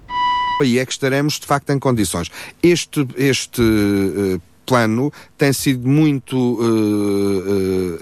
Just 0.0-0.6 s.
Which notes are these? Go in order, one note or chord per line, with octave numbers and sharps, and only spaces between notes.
B5